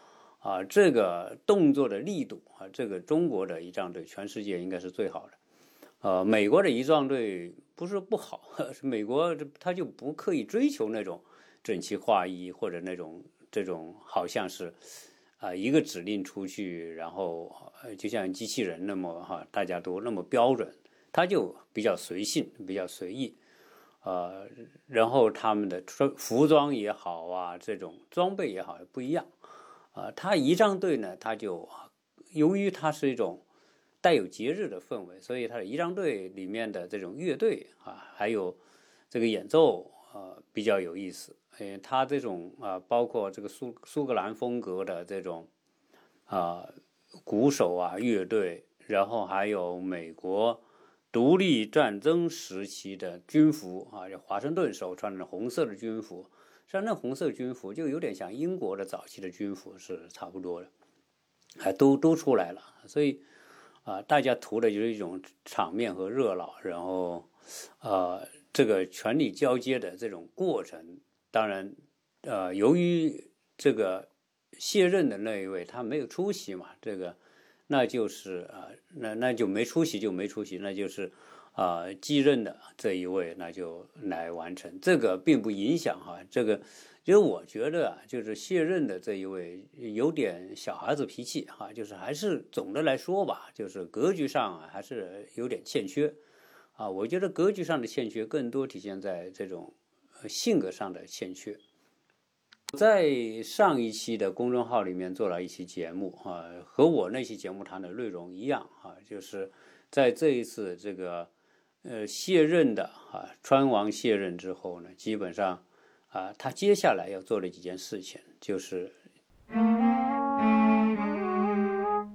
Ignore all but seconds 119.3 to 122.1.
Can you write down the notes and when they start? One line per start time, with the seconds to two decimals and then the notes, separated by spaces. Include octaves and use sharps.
119.50 A3 A#3
119.79 A#3 C4
120.09 C#4
120.38 A3
120.97 G#3 C#4
121.06 D4
121.17 G4
121.26 F#4
121.46 G#4
121.55 G4
121.85 G#4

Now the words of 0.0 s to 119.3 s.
啊，这个动作的力度啊，这个中国的仪仗队全世界应该是最好的。呃，美国的仪仗队不是不好，美国他就不刻意追求那种整齐划一或者那种这种好像是啊一个指令出去，然后就像机器人那么哈，大家都那么标准，他就比较随性，比较随意。呃，然后他们的服装也好啊，这种装备也好不一样。啊，他仪仗队呢，他就由于它是一种带有节日的氛围，所以他的仪仗队里面的这种乐队啊，还有这个演奏啊，比较有意思。哎，他这种啊，包括这个苏苏格兰风格的这种啊鼓手啊乐队，然后还有美国独立战争时期的军服啊，就华盛顿时候穿的红色的军服。像那红色军服就有点像英国的早期的军服是差不多的，还都都出来了，所以啊，大家图的就是一种场面和热闹，然后啊，这个权力交接的这种过程，当然呃，由于这个卸任的那一位他没有出席嘛，这个那就是啊，那那就没出席就没出席，那就是。啊，继任的这一位，那就来完成。这个并不影响哈，这个，因为我觉得啊，就是卸任的这一位有点小孩子脾气哈，就是还是总的来说吧，就是格局上啊还是有点欠缺啊。我觉得格局上的欠缺更多体现在这种性格上的欠缺。在上一期的公众号里面做了一期节目啊，和我那期节目谈的内容一样啊，就是在这一次这个。呃，卸任的啊，川王卸任之后呢，基本上啊，他接下来要做的几件事情，就是